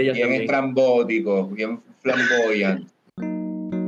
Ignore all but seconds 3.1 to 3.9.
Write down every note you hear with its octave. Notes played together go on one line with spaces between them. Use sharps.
F#3 A#3 D#4
F#3 A#3 D#4